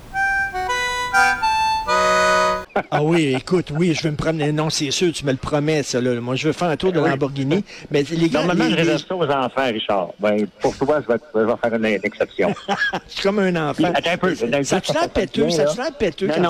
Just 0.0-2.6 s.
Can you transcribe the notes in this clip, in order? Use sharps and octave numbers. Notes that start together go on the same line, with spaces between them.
G5
F#4
B4 B5
B3 G5 F6
A5
F#3 B4 D#5